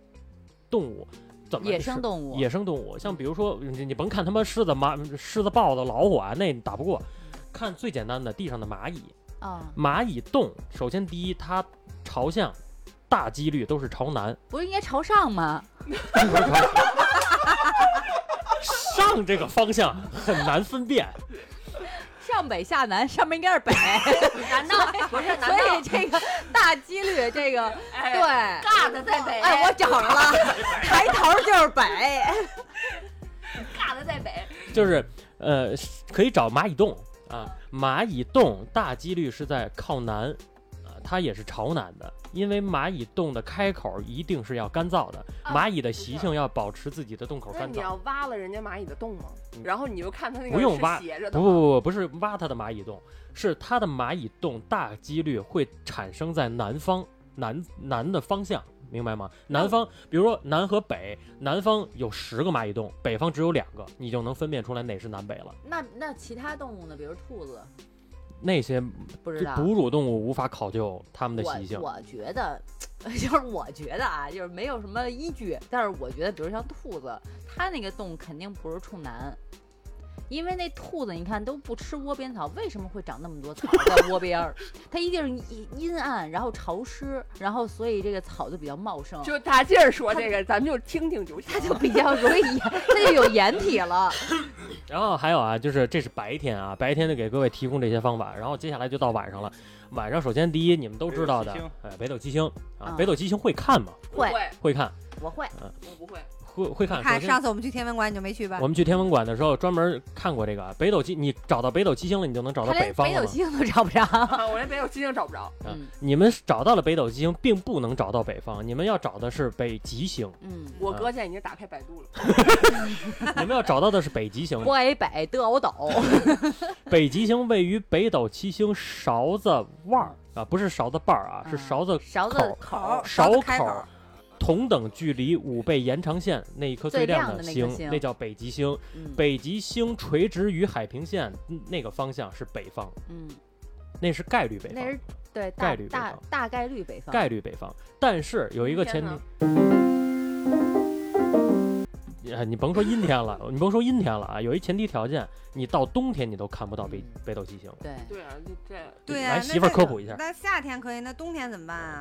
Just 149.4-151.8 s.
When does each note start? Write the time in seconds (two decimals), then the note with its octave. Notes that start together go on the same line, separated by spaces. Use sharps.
149.41 D#3
149.56 G3 C4
149.71 C4 F4
150.45 C4
150.52 D#4
150.59 C4 F4
150.74 D#4 G4
151.14 G4
151.19 C4 F4
151.33 A#3 D#4
151.48 G3 C4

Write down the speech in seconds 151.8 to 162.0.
提，啊，你甭说阴天了， 你甭说阴天了啊，有一前提条件，你到冬天你都看不到北嗯北斗七星。对，对啊，这这对啊、来媳妇儿科普一下那夏天可以，那冬天怎么办啊？